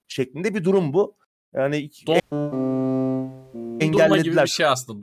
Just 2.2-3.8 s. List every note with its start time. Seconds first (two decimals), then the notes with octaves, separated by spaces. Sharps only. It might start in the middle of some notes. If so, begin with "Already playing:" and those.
2.32 D3
2.52 C3
3.54 A#2